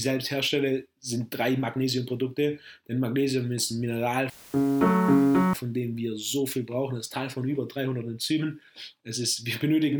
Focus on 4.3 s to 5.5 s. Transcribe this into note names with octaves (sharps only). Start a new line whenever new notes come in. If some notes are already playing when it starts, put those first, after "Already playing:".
C#3
F#3 A3
C#3
F#3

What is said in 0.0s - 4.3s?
ich selbst herstelle, sind drei Magnesiumprodukte. Denn Magnesium ist ein Mineral,